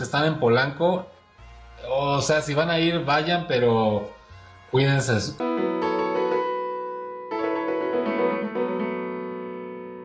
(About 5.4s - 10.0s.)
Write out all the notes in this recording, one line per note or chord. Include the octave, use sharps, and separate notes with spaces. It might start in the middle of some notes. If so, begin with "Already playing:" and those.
Already playing: B3 E4
F#3 B3
A4 C#5
A4 C#5
F#4 B4
F#4 B4
E4 A4
C#5
B4 E5
A4 C#5
F#4 B4
C#4 F#4
B3 E4
A3 C#4
F#3 B3
A3
A3
F#3 B3
F#3
A3